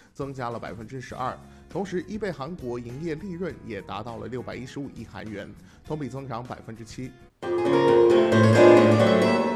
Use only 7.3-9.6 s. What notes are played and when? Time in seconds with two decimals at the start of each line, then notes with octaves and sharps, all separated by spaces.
7.42 F2 G4
7.58 G#4
7.65 C#3 F3
7.73 A#4
7.88 F2
8.10 C3 F3 A3
8.32 A2 C5
8.43 C#5
8.53 F3 G#3 B3 D4 C5
8.77 A2 C#5
8.91 D5
8.99 F#3 A3 C4
9.06 E5
9.22 D#2 E5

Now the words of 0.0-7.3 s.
增加了12%，同时 eBay 韩国营业利润也达到了615亿韩元，同比增长7%。